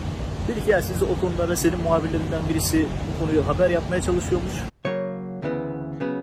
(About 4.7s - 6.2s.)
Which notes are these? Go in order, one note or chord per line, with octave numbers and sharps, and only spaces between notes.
C#3 F#3 A#3 C#5
D2 C#3 E3 B3
C#3 F#3 B3